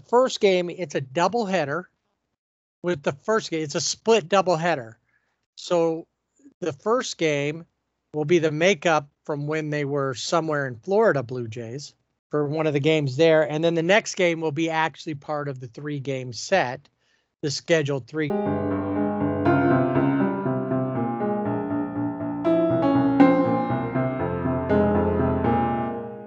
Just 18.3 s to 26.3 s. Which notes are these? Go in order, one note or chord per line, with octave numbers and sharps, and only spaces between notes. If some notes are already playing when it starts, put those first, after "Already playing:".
Already playing: G#3 G4
G1
G2
G#3
G1
C#2 F4
C3
C#2
G3
C3
C3
A#2
G#3
A#1
A#1
A#1
A#1
F3 E4
C2
C#4
C2
F3 C4
A#2
C2
C3
F2
C3
F1 G#3
F2
C3
A#2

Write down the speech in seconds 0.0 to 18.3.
first game. It's a doubleheader. With the first game, it's a split doubleheader. So the first game will be the makeup from when they were somewhere in Florida Blue Jays for one of the games there. And then the next game will be actually part of the three game set, the scheduled three